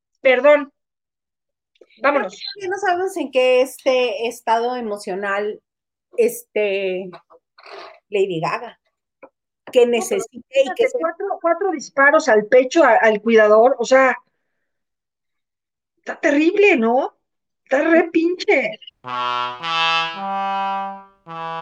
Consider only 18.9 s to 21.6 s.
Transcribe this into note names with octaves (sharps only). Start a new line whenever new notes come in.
B2
E3
G3
E3